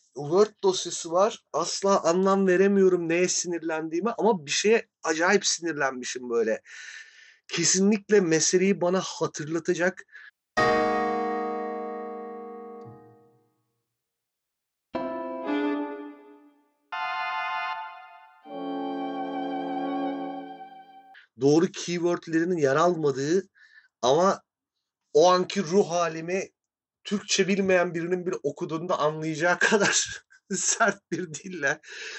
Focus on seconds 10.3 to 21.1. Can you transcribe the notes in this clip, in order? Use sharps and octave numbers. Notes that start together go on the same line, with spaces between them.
G#3 A#3 D#4 F#4
C4 E4 F4
D4 G#4
F5 F#5 A5 C6 D#6 F6
F3 A3 C#4 G5